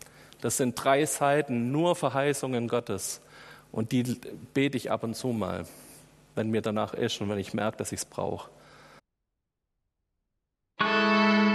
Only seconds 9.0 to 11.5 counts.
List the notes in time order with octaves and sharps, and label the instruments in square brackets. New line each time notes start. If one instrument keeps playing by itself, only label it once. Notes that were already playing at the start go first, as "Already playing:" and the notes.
[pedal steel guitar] G#3 C#6 F#6 [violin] E4 A4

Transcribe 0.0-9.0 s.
Das sind drei Seiten, nur Verheißungen Gottes. Und die bete ich ab und zu mal, wenn mir danach ist und wenn ich merke, dass ich es brauche.